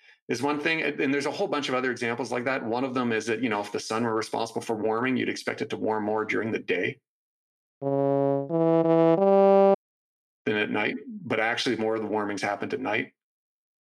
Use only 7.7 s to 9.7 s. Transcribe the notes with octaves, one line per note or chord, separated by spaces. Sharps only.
C#3
E3
E3
G3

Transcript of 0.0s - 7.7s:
is one thing. And there's a whole bunch of other examples like that. One of them is that, you know, if the sun were responsible for warming, you'd expect it to warm more during the day